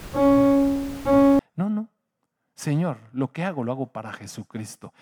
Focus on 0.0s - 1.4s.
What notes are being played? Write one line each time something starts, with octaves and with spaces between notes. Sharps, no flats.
C#4
C#4